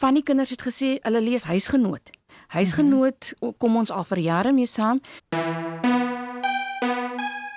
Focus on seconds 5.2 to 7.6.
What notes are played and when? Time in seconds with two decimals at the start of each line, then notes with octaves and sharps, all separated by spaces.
5.32 E3
5.84 B3
6.44 G5
6.82 B3
7.19 G#5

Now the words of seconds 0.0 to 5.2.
Van die kinders het gesê hulle lees huisgenoot. Huisgenoot -hmm. kom ons al vir jare mee saam